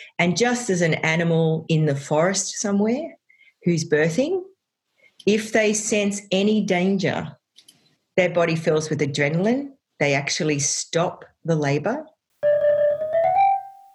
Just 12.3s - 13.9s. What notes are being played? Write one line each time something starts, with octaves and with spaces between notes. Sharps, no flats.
D5
D#5
D5
D#5
D5
D#5
D#5
E5
F#5
G5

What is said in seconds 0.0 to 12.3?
And just as an animal in the forest somewhere who's birthing, if they sense any danger, their body fills with adrenaline, they actually stop the labor